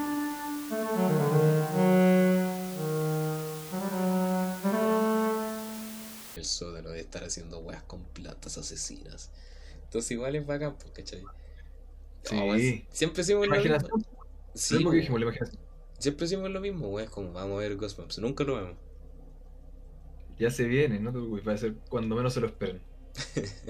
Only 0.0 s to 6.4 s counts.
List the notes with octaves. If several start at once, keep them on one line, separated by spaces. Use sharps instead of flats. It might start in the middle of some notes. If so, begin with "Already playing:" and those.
Already playing: D4
A3
A3
F#3
D#3
D3
D#3
F#3
D#3
F#3
G3
F#3
G3
A3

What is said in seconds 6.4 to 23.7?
el sótano de estar haciendo weas con plantas asesinas. Entonces igual es bacán, pues, ¿cachai? Sí. Siempre decimos lo mismo. Sí, porque pues, dijimos la imaginación. siempre decimos lo mismo, es como, vamos a ver Goosebumps, nunca lo vemos. Ya se viene, no te preocupes, va a ser cuando menos se lo esperen.